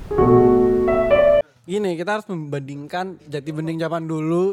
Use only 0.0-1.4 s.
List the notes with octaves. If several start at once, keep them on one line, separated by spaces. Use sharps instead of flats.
G#4
B2 A3 F#4
E5
D5